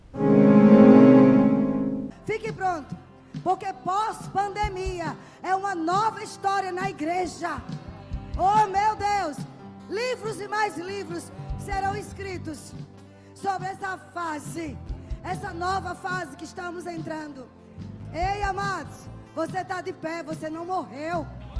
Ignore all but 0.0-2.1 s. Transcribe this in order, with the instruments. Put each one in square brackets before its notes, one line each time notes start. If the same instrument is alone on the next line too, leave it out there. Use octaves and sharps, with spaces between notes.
[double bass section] C3 D#3 G#3 A3 C4 C#4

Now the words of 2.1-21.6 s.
fique pronto. Porque pós-pandemia é uma nova história na igreja. Oh meu Deus! Livros e mais livros serão escritos sobre essa fase, essa nova fase que estamos entrando. Ei, amados, você está de pé, você não morreu.